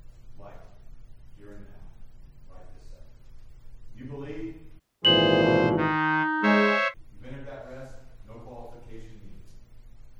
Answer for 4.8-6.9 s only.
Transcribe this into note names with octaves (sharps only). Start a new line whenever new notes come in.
G#1 A#2 E3 G#4 C5 F#7
B2
D#3 D#4
G#3 C5 C#5 E5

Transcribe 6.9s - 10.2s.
you've entered that rest, no qualification needed.